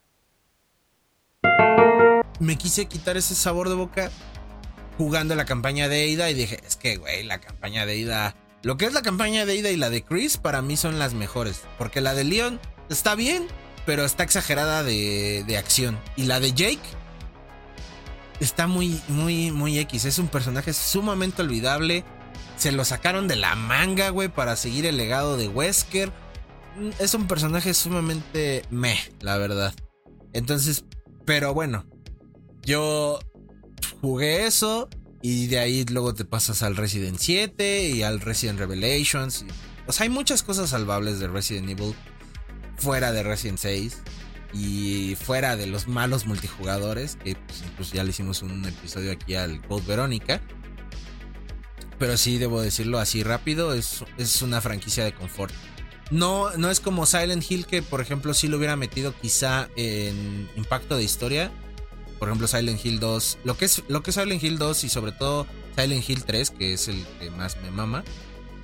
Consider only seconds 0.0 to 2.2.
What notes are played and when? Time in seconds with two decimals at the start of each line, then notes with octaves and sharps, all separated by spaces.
1.44 F5
1.59 A3
1.78 A#3
1.99 A#4